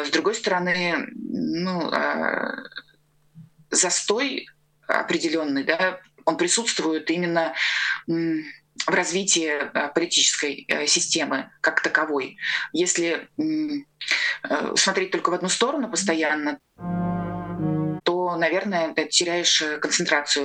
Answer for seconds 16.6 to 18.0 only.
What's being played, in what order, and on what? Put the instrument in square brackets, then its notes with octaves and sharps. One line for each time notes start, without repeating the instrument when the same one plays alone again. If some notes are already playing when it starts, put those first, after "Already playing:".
[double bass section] G#1 F3
[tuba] D#3 [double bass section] F#3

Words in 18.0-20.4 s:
то, наверное, ты теряешь концентрацию